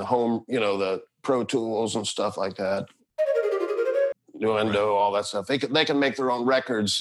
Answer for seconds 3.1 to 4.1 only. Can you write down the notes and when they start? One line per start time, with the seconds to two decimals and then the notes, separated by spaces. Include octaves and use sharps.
3.18 D#5
3.26 C#5
3.35 A#4
3.43 G#4
3.51 G4
3.60 F4
3.68 G#4
3.77 A#4
3.85 C5
3.94 C#5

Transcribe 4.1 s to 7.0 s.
Nuendo, right. all that stuff. They can they can make their own records.